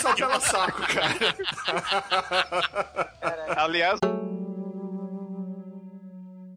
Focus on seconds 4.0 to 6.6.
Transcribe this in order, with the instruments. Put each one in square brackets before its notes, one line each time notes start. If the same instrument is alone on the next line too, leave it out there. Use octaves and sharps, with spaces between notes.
[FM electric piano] F#3 [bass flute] G3 [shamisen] A3 G#4 C#5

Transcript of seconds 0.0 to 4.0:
só pela saco, cara. Aliás,